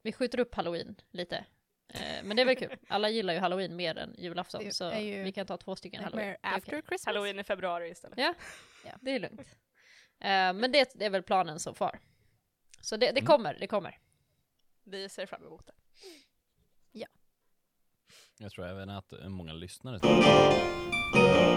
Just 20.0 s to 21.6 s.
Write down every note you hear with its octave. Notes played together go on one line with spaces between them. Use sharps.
D2 A#2 F3
G#2 D3 G3 F4 G4
F4
D6
C#2 F#2 A#4 D#6
A#1 A#2 F3